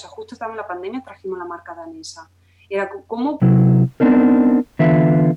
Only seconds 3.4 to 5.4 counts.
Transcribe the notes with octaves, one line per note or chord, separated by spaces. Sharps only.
C3 F#3 E4
B3 C4 D4 D#4 A#4
D3 E3 B3 F4 E5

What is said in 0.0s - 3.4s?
sea, justo estaba en la pandemia, trajimos la marca danesa. Era, ¿cómo